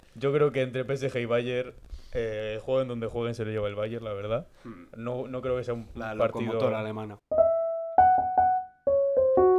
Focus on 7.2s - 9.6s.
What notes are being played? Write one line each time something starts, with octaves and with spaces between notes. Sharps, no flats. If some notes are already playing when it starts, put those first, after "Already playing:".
D#5
E5
F#5
F#5
F#5
C#5
C5
F#4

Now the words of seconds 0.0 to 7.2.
Yo creo que entre PSG y Bayern, eh, jueguen donde jueguen, se lo lleva el Bayern, la verdad. No, no creo que sea un Hmm. La partido, alemana.